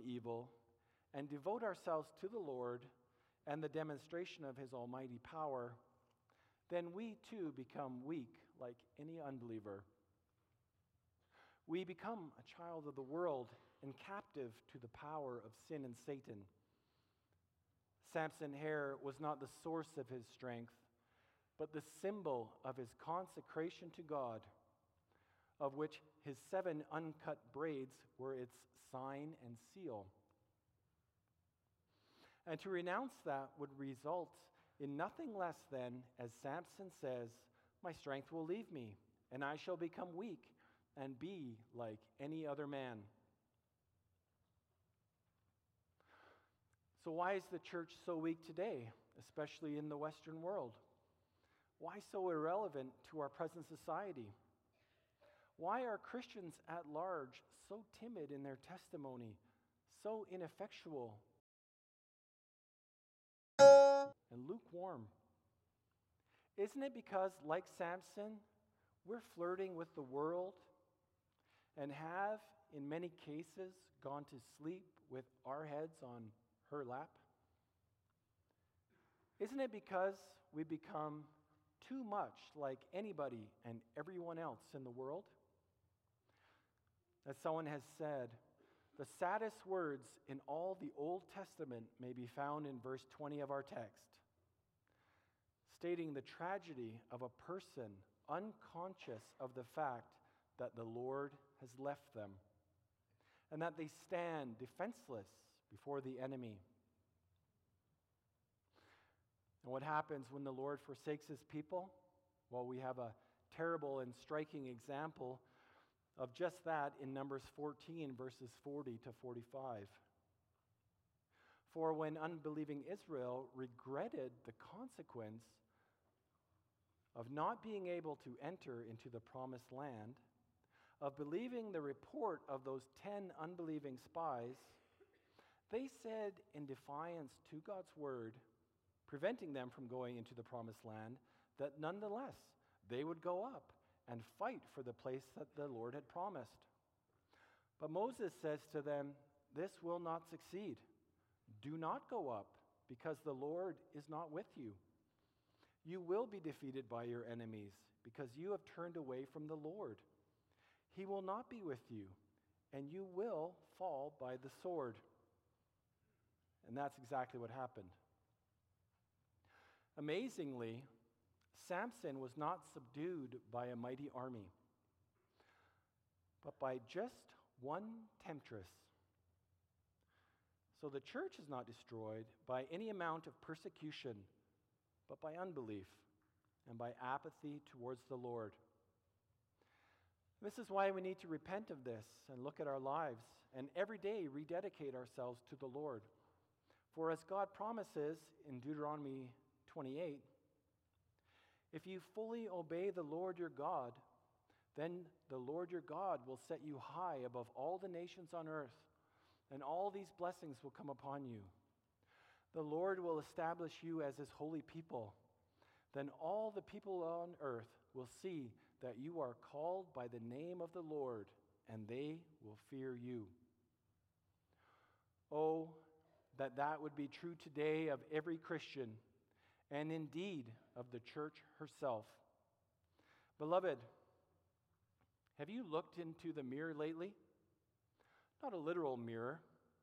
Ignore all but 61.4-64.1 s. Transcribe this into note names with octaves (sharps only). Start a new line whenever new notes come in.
C#4